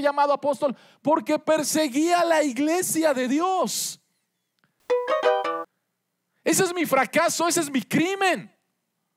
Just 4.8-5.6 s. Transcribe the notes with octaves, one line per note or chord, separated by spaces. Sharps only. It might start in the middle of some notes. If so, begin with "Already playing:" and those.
B4
C5 C#5 D#5
G4 B4 D#5 G5
E3 D5